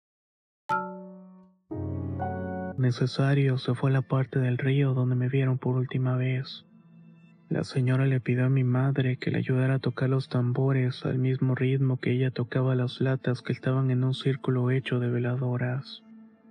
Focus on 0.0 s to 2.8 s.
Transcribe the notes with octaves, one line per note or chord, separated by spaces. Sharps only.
F#3 D5 A5 E6 F6
F#2 C3 C#4 D#4 F4 G#4
F#3 A3 F#5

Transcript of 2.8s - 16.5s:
necesario, se fue a la parte del río donde me vieron por última vez. La señora le pidió a mi madre que le ayudara a tocar los tambores al mismo ritmo que ella tocaba las latas que estaban en un círculo hecho de veladoras.